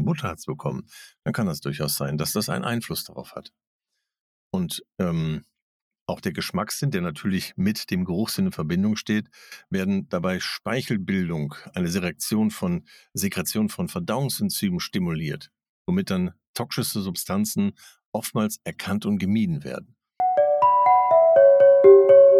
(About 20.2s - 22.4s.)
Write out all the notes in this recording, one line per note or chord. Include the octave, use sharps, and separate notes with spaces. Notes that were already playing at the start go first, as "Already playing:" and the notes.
Already playing: F#5
D5
B5
F#5
E5
C#5
C#5
G4
C#5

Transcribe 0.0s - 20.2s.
Mutter hat's bekommen, dann kann das durchaus sein, dass das einen Einfluss darauf hat. Und ähm, auch der Geschmackssinn, der natürlich mit dem Geruchssinn in Verbindung steht, werden dabei Speichelbildung, eine Sekretion von, Sekretion von Verdauungsenzymen stimuliert, womit dann toxische Substanzen oftmals erkannt und gemieden werden.